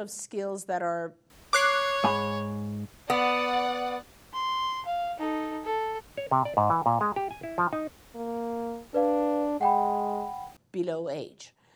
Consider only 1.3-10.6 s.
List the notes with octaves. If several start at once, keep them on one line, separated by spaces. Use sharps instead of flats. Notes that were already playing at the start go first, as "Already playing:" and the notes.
C#5 D6 F#6 C7
G#2 G#5 B5
B3 D5 F#5
C6
F5
D#4 A4
A4
C#5
C3
D5
G#2
E3
A#2
G#3
G4
G#5
E4
F3
D#4
A#3
D4 B4 D5 F5
G#3 F#5 G5 B5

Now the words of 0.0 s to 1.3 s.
of skills that are